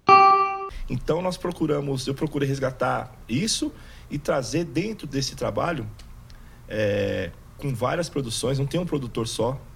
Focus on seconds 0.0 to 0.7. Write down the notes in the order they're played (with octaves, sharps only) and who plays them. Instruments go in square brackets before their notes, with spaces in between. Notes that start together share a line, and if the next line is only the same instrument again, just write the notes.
[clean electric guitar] G4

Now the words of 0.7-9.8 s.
Então, nós procuramos, eu procurei resgatar isso e trazer dentro desse trabalho é, com várias produções, não tem um produtor só.